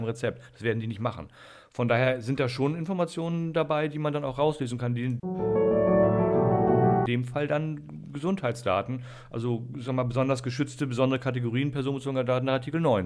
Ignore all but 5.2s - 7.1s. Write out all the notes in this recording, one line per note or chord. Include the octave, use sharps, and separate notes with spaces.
F#3
A2 A4
A3 C#5
A2 D5
F#3 D5
A2 E5
F#3 A4
B2 G4
A3 F#4
B2 F#4
F#3 G4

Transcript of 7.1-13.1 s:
dem Fall dann Gesundheitsdaten, also sag mal besonders geschützte, besondere Kategorien personenbezogener Daten Artikel 9